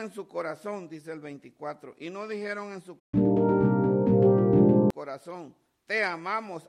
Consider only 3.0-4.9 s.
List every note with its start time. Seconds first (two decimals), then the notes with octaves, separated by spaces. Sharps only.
3.14 A#2 G3 A#3 D4
3.25 D#4
3.37 A#4
3.49 G4
3.61 C3 G3 A#3
3.84 C4
4.06 A#2 G3 A#3 C4
4.22 G4
4.38 F4
4.53 C3 F3 G#3 D4
4.69 C4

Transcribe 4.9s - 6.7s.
corazón, te amamos